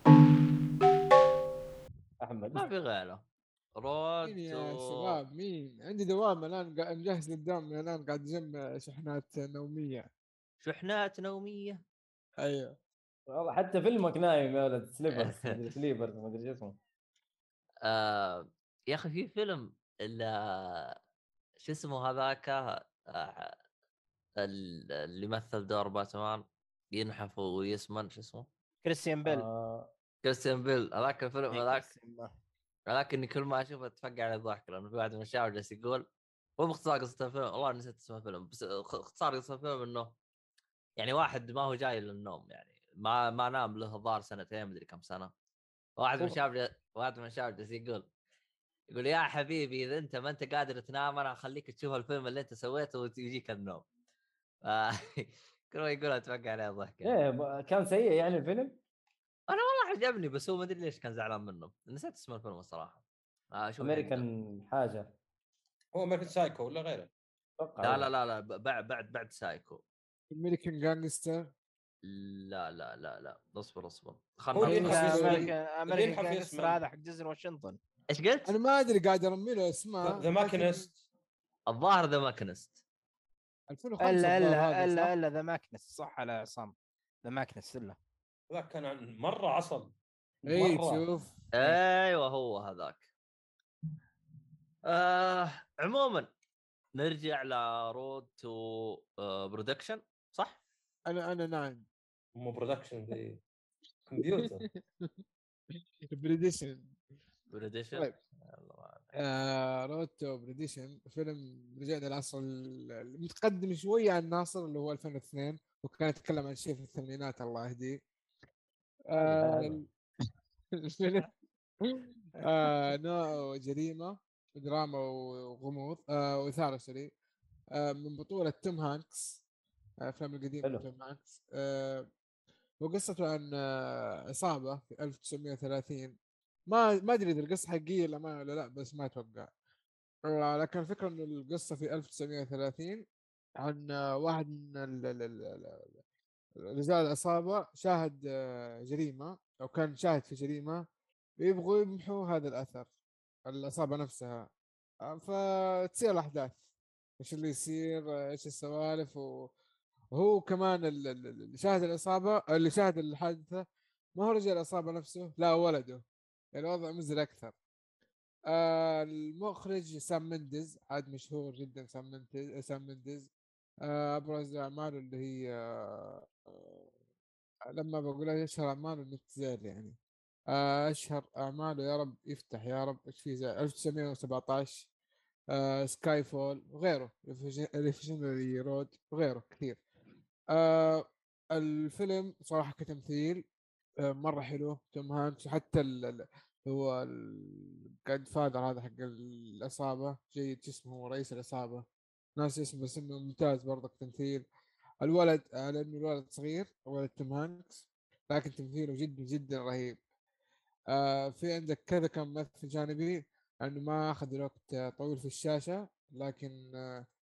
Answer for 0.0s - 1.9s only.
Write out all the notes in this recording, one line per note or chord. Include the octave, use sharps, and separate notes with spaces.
D3 D#3 B3 D4
G4 F#5
C5 D5 G#5 C#6